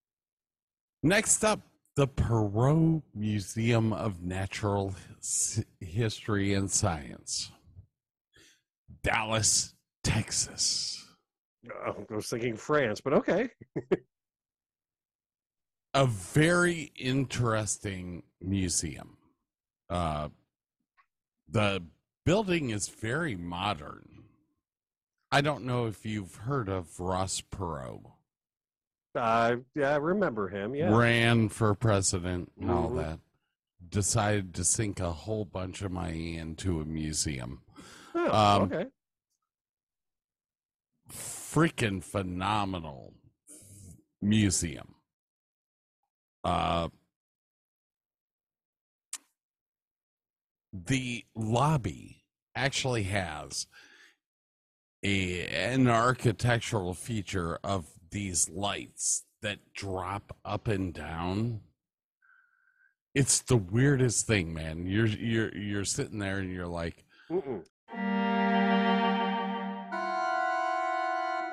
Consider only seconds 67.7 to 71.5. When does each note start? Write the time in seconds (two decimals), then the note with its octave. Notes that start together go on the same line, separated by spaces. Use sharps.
67.94 G3 A#3 G4
69.92 E4 F4 F#5 B5 F6 F#6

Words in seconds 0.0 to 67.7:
Next up, the Perot Museum of Natural History and Science, Dallas, Texas. Oh, I was thinking France, but okay. A very interesting museum. Uh, the building is very modern. I don't know if you've heard of Ross Perot. Uh, yeah, I remember him. Yeah. ran for president and all Mhm. that. Decided to sink a whole bunch of money into a museum. Oh, Um, okay. Freaking phenomenal museum. Uh, the lobby actually has a an architectural feature of these lights that drop up and down. It's the weirdest thing, man. You're you're you're sitting there and you're like, Mm-mm.